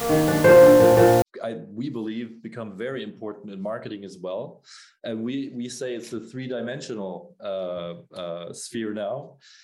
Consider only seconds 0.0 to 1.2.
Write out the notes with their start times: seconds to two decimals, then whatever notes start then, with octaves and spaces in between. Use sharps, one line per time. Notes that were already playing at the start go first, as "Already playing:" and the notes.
Already playing: A#3
0.09 D#3
0.28 D4
0.44 A#2 C5
0.62 D4
0.79 A#2
0.97 A#2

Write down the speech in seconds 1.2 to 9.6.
I, we believe, become very important in marketing as well. And we we say it's a three dimensional uh, uh, sphere now,